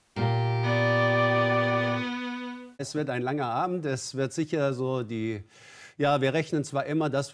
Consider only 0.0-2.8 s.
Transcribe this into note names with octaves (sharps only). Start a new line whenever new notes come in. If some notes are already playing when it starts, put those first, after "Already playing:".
A#2 G4
B3 D5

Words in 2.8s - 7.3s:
es wird ein langer Abend. Es wird sicher so die ja, wir rechnen zwar immer, dass